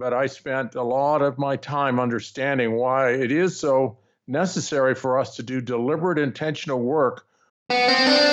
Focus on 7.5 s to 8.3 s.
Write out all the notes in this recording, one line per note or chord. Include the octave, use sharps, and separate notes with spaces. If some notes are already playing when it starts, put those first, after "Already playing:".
B3
C4
D4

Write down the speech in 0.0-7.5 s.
But I spent a lot of my time understanding why it is so necessary for us to do deliberate, intentional work